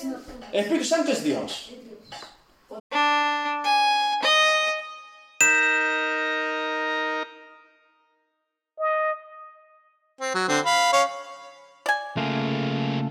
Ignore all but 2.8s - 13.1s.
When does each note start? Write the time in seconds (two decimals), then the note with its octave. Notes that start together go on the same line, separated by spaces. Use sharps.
2.92 D4
3.64 G#5
4.23 D#5
5.41 D#4 A#4 D#5 G6 B6 E7
8.79 D#5
10.21 C4
10.35 F#3
10.48 D3 C4
10.66 F5 B5
10.93 C#4 C#5 F5
11.86 D5 G#5
12.17 C#3 A3 A#3 F4 G#4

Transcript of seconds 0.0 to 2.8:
El Espíritu Santo es Dios. O